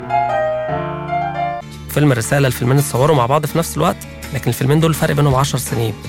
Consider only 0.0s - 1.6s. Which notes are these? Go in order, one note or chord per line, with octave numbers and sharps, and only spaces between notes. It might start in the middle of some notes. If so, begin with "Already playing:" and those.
Already playing: C2 B2
F5 G#5
D#5 G5
D2 D3 F3
F5
G5
D5 F5